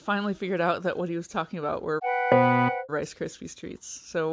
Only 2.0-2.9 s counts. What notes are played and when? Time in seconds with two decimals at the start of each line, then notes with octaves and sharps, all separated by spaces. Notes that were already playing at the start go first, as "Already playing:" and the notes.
2.02 B4 F#5 G5
2.32 B2 B3 C5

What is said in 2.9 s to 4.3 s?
Rice Krispies treats. So